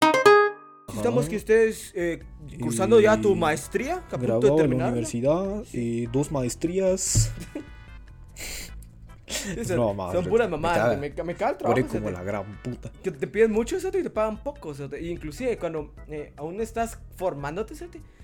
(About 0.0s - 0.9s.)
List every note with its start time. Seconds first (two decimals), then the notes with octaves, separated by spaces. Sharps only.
0.02 D#4
0.14 C5
0.26 G#4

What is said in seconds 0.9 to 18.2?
necesitamos que estés eh, cursando ya tu maestría, que a punto de de la terminar. universidad, dos maestrías. son, No, mamá, son puras mamadas, me, ca- me caga el trabajo. Como te- la gran puta. que te piden mucho eso y te pagan poco. o sea, te- y inclusive cuando eh, aún estás formándote, ¿sí?